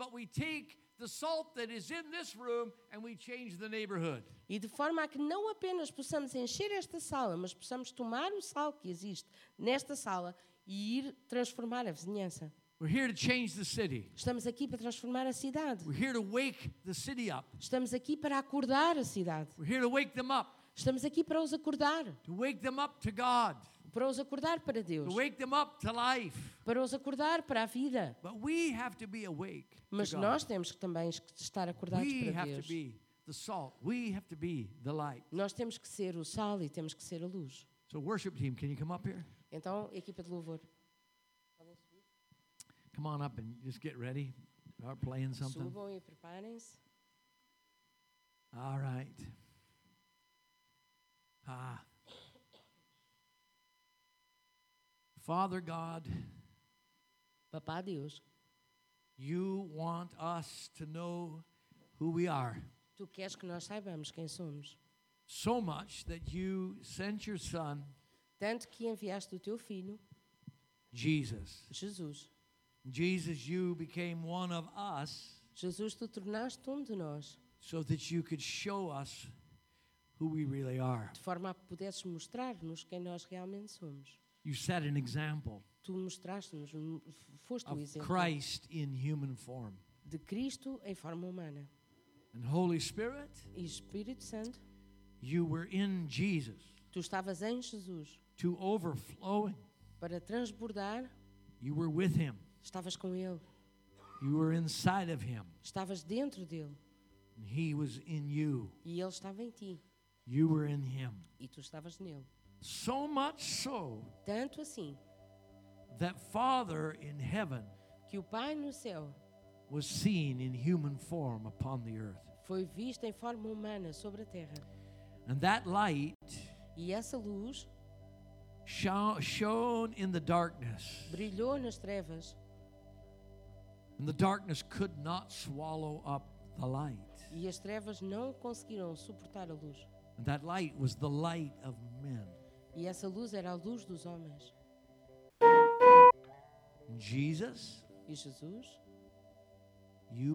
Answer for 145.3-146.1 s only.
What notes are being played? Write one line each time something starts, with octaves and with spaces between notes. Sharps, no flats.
A#4
B4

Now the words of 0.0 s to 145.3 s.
but we take the salt that is in this room and we change the neighborhood. E de forma a que não apenas possamos encher esta sala, mas possamos tomar o sal que existe nesta sala e ir transformar a vizinhança. We're here to change the city. Estamos aqui para transformar a cidade. We're here to wake the city up. Estamos aqui para acordar a cidade. We're here to wake them up, Estamos aqui para os acordar, to wake them up to God, para os acordar para Deus, to wake them up to life. para os acordar para a vida. But we have to be awake. Mas nós temos que também estar acordados we para have to Deus. be the salt. We have to be the light. Nós temos que ser o sal e temos que ser a luz. So, worship team, can you come up here? Então, equipa de louvor, Come on up and just get ready. Start playing something. subam. All right. Ah. Father God, Papá Deus, you want us to know who we are tu queres que nós saibamos quem somos. so much that you sent your son, Tanto que enviaste o teu filho, Jesus. Jesus. Jesus, you became one of us Jesus, tu tornaste um de nós, so that you could show us who we really are. de forma a pudesses mostrar-nos quem nós realmente somos. You set an example Tu mostraste-nos, foste o exemplo Christ in human form. de Cristo em forma humana. And Holy Spirit, E Espírito Santo, you were in Jesus tu estavas em Jesus to overflowing. para transbordar, You were with him. Estavas com Ele, You were inside of him. estavas dentro dele And he was in you. e Ele estava em ti You were in him. e tu estavas nele. So much so Tanto assim that Father in heaven que o Pai no céu was seen in human form upon the earth. foi visto em forma humana sobre a terra. And that light E essa luz sho- shone in the darkness. brilhou nas trevas And the darkness could not swallow up the light. e as trevas não conseguiram suportar a luz. And that light was the light of men. E essa luz era a luz dos homens.